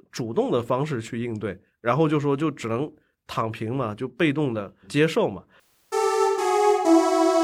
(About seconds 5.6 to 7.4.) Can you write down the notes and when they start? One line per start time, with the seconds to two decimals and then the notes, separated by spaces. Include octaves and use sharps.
5.92 G4 A4
6.38 F#4 G#4
6.85 E4 F#4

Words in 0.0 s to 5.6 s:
主动的方式去应对，然后就说就只能。躺平嘛，就被动的接受嘛。